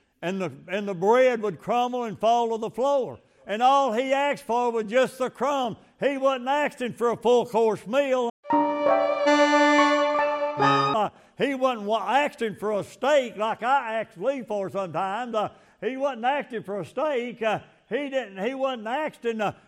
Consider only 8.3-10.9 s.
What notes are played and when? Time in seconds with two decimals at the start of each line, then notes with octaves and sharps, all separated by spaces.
8.50 D4 D5 A#5
8.86 C#5 E5 G5
9.26 D4
9.78 C#6
10.15 A5 D6
10.60 C#3 G#4 G#5 A5 D#6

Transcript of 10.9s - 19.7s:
Uh, he wasn't asking for a steak like I ask Lee for sometimes. Uh, he wasn't asking for a steak. Uh, he didn't. He wasn't asking uh,